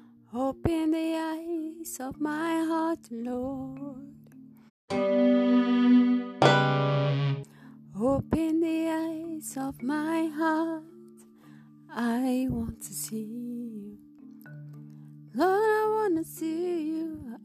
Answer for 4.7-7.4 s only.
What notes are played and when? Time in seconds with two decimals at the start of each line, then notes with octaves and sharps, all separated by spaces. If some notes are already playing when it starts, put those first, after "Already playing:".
4.90 G3 B3
6.42 C#3 G3 G#3 B4